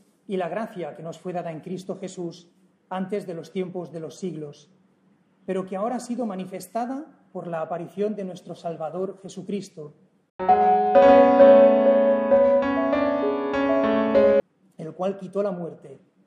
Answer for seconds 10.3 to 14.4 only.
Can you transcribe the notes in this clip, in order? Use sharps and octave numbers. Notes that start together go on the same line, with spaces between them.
F#3
G#3 F#5
B3 C#5
C#4
B3
A3 C#5
C#5
B3 C#5
C#4
E5
D4
G#4
C#4
E5
A3
G#3 C#5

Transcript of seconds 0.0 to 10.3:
y la gracia que nos fue dada en Cristo Jesús antes de los tiempos de los siglos, pero que ahora ha sido manifestada por la aparición de nuestro Salvador Jesucristo,